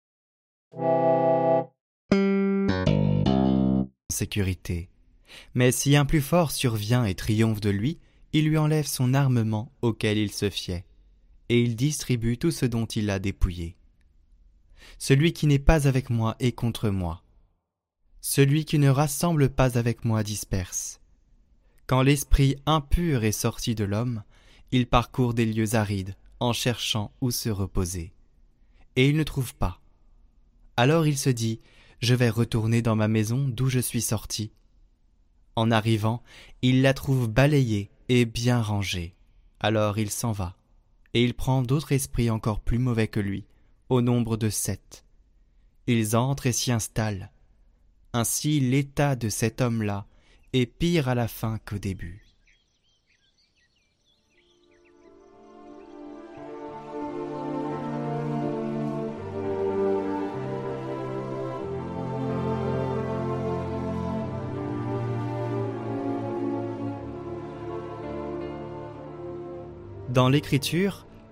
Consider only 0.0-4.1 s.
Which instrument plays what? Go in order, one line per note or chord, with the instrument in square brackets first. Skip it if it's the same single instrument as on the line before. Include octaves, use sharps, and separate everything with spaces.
[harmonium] C3 E3
[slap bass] G3
F#2
G1
C2